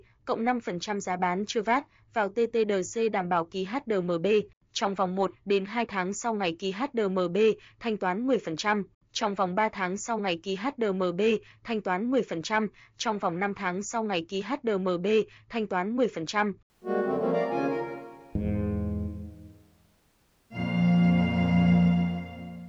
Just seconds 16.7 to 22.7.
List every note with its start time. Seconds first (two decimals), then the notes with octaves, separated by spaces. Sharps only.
16.84 G3 G#3 A#3 F#4
17.04 F#2 D3 A3 C4
17.19 F3 G3 A3 A#3 C4 C#4
17.33 A#4 D5 F5 A#5
17.50 D#2 C#3 C#4 F4 G#5
17.69 A#4
18.35 E2 G#2
20.54 F2 A#2 F5